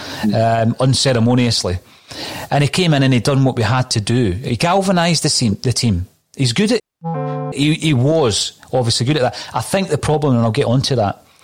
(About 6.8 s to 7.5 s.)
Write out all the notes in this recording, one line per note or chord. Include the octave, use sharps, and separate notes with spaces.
E3
D3 C4